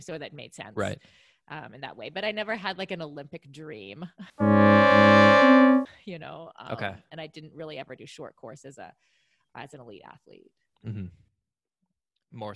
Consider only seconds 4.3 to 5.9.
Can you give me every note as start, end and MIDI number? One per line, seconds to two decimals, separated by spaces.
4.40 4.82 44
4.40 5.82 61
4.40 5.82 72
4.40 5.82 74
4.91 5.31 44
5.43 5.77 60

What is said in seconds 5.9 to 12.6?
you know. Um, okay. And I didn't really ever do short course as a as an elite athlete. Mm-hmm. More